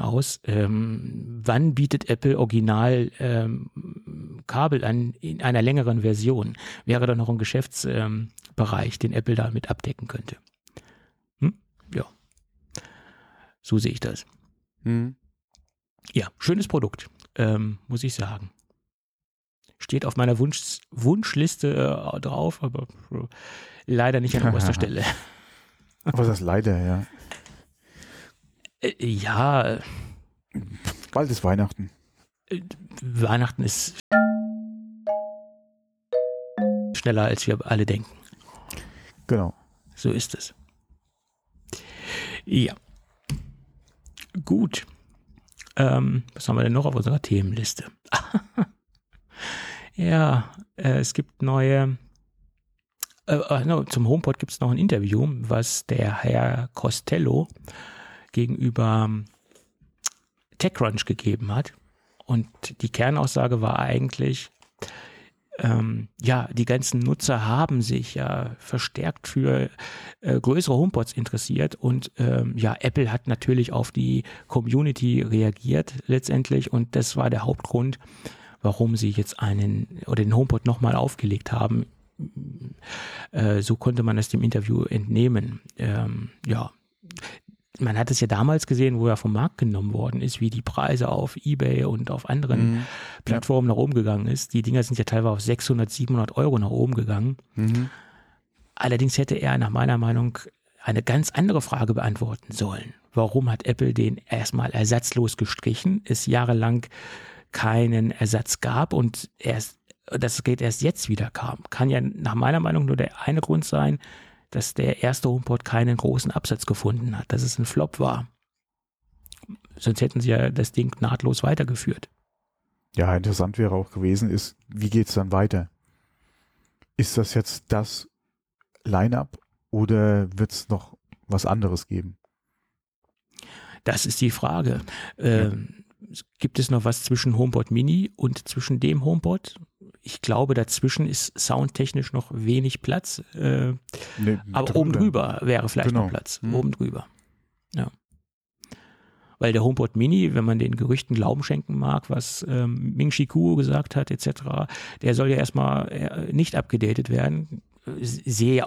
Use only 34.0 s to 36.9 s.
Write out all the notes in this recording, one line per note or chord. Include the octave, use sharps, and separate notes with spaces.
A3 D#5 G5 F6 A6
D#5 G#5
B4 D#5
G#3 C5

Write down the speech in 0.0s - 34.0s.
aus. Ähm, wann bietet Apple Original ähm, Kabel an in einer längeren Version? Wäre da noch ein Geschäftsbereich, ähm, den Apple damit abdecken könnte? Hm? Ja. So sehe ich das. Hm. Ja, schönes Produkt, ähm, muss ich sagen. Steht auf meiner Wunsch Wunschliste äh, drauf, aber äh, leider nicht an oberster Stelle. Aber das leider, ja. Äh, ja. Bald ist Weihnachten. Äh, Weihnachten ist